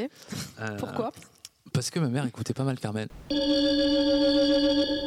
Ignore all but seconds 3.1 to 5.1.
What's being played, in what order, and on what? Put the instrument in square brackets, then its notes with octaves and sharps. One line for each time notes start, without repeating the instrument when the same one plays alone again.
[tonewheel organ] D4 C#5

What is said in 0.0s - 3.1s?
Ok. Euh, Pourquoi? Parce que ma mère écoutait pas mal Carmen.